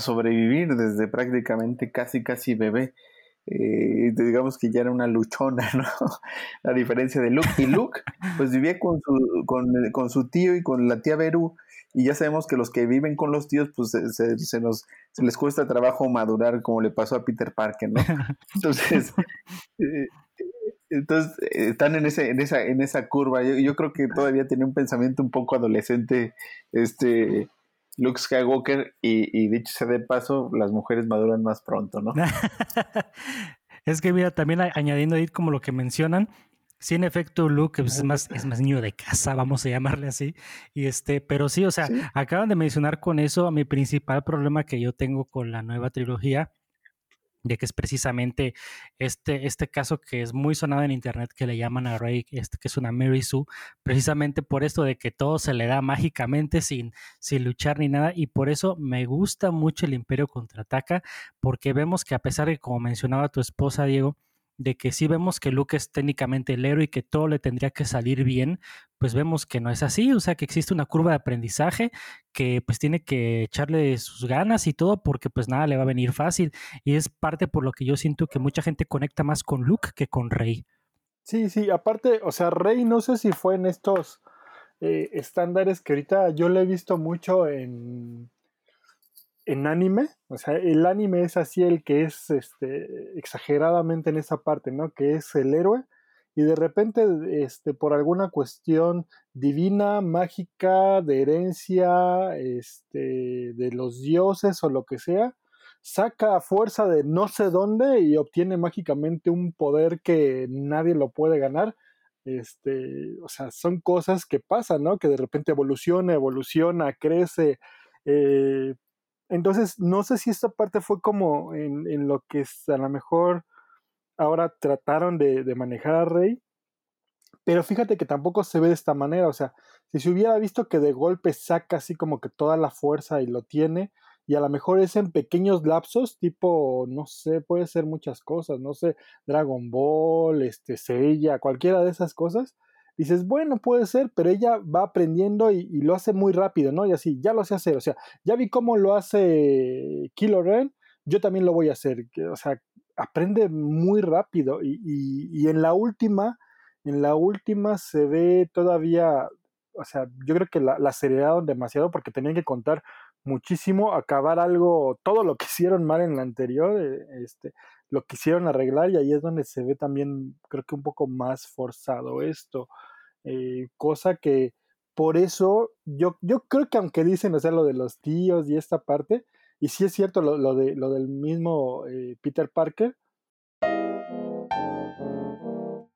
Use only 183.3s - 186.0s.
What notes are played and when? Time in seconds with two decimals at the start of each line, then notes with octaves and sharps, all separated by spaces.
183.62 G3 B3 E4 G#4 D#5 F5
184.07 F3 G#3 B3
184.51 F2 C#3 F#3 A#3 D#4 G5 A5
184.96 F2 C#3 F#3 A3 D4
185.40 E3 G3 A#3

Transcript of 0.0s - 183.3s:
sobrevivir desde prácticamente casi casi bebé. Eh, digamos que ya era una luchona, ¿no? A diferencia de Luke. Y Luke, pues vivía con su, con, con su tío y con la tía Beru y ya sabemos que los que viven con los tíos, pues se, se, nos, se les cuesta trabajo madurar, como le pasó a Peter Parker, ¿no? Entonces, eh, entonces están en, ese, en, esa, en esa curva. Yo, creo que todavía tiene un pensamiento un poco adolescente, este Luke Skywalker, y, y dicho sea de paso, las mujeres maduran más pronto, ¿no? es que mira, también añadiendo ahí como lo que mencionan, Sí, en efecto, Luke es más, es más niño de casa, vamos a llamarle así. Y este, pero sí, o sea, acaban de mencionar con eso mi principal problema que yo tengo con la nueva trilogía, de que es precisamente este, este caso que es muy sonado en internet que le llaman a Rey, este, que es una Mary Sue, precisamente por esto de que todo se le da mágicamente sin, sin luchar ni nada. Y por eso me gusta mucho el Imperio contraataca, porque vemos que a pesar de, como mencionaba tu esposa, Diego, de que si vemos que Luke es técnicamente el héroe y que todo le tendría que salir bien, pues vemos que no es así, o sea que existe una curva de aprendizaje que pues tiene que echarle sus ganas y todo porque pues nada le va a venir fácil y es parte por lo que yo siento que mucha gente conecta más con Luke que con Rey. Sí, sí, aparte, o sea, Rey no sé si fue en estos eh, estándares que ahorita yo le he visto mucho en en anime, o sea, el anime es así el que es este, exageradamente en esa parte, ¿no? Que es el héroe y de repente, este, por alguna cuestión divina, mágica, de herencia, este, de los dioses o lo que sea, saca fuerza de no sé dónde y obtiene mágicamente un poder que nadie lo puede ganar. Este, o sea, son cosas que pasan, ¿no? Que de repente evoluciona, evoluciona, crece. Eh, entonces, no sé si esta parte fue como en, en lo que a lo mejor ahora trataron de, manejar a Rey, pero fíjate que tampoco se ve de esta manera, o sea, si se hubiera visto que de golpe saca así como que toda la fuerza y lo tiene, y a lo mejor es en pequeños lapsos, tipo, no sé, puede ser muchas cosas, no sé, Dragon Ball, este, Seiya, cualquiera de esas cosas, dices, bueno, puede ser, pero ella va aprendiendo y, lo hace muy rápido, ¿no? Y así, ya lo sé hacer, o sea, ya vi cómo lo hace Kilo Ren, yo también lo voy a hacer, o sea, aprende muy rápido y, en la última, en la última se ve todavía, o sea, yo creo que la, la aceleraron demasiado porque tenían que contar muchísimo, acabar algo, todo lo que hicieron mal en la anterior, eh, este, lo quisieron arreglar y ahí es donde se ve también, creo que un poco más forzado esto, eh, cosa que por eso yo, yo creo que aunque dicen, o sea, lo de los tíos y esta parte, y sí es cierto lo, de, lo del mismo eh, Peter Parker,